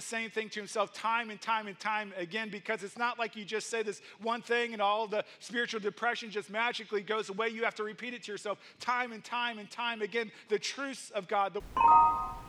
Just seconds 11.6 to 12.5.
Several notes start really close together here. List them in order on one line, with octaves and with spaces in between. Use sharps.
C6 A#5 G5 D#6 F#5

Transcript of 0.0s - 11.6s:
same thing to himself time and time and time again because it's not like you just say this one thing and all the spiritual depression just magically goes away. You have to repeat it to yourself time and time and time again. The truths of God, the